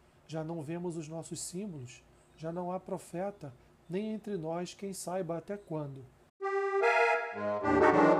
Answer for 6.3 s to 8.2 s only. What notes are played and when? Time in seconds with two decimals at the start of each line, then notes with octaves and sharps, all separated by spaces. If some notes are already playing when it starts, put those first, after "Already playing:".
6.42 G4
6.82 A#4 E5 F5 G#5
7.34 G#2 G#3
7.63 D#2 A2 D4 G4
7.80 D#4 F#4 G4 A4
7.92 D#3 E3 F#3 G#3 D4